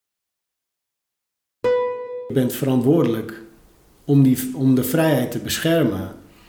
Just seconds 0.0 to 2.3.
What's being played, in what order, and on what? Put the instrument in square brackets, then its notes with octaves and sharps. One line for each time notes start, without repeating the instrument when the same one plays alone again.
[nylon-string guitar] B4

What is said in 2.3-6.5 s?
bent verantwoordelijk om, die, om de vrijheid te beschermen.